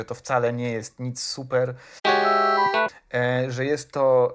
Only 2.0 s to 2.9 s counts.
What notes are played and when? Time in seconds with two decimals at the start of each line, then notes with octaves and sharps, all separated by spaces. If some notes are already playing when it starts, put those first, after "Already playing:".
2.05 G#3 F#4 G4 C#5
2.24 E5
2.57 B5
2.74 A3 B4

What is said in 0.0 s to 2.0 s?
to wcale nie jest nic super,